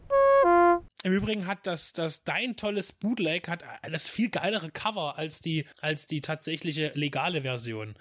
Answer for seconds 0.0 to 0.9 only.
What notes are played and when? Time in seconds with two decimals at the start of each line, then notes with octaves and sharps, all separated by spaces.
0.12 C#5
0.44 F4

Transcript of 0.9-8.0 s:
Im Übrigen hat das, das dein tolles Bootleg hat das viel geilere Cover als die, als die tatsächliche legale Version.